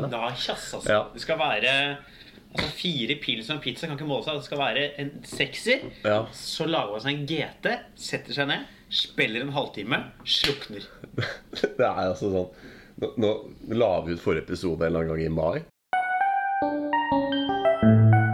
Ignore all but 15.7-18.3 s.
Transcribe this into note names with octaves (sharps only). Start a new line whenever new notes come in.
F#5
G5
D4
A#5
C#4
G6
G4
E5
A2
F#5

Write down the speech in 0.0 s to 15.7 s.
da. Kanasjas, altså. Ja. Det skal være Altså Fire pils og en pizza kan ikke måle seg. Det skal være en sekser. Ja. Så lager man seg en GT, setter seg ned, spiller en halvtime, slukner. Det er altså sånn Nå, nå la vi ut forrige episode en eller annen gang i mai.